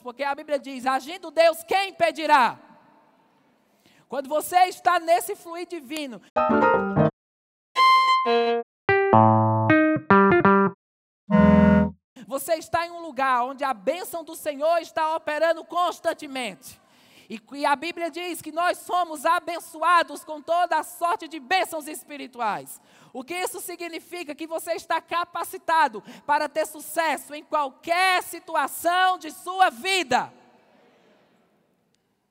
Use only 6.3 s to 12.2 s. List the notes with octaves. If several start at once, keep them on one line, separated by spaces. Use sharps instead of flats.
D#5 G5 A5 D#6 E6
A3 D4 F#4 A4 F6
A4 A#4 C5 A#5 D#6 F6
G3
G#1 D#3 A3 D#4 D#5 E5
C6
A#3
G4
A2
D#4
G3
F4
G3
E2 E3 F#3 G#3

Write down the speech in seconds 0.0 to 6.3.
porque a Bíblia diz: agindo Deus, quem impedirá? Quando você está nesse fluir divino,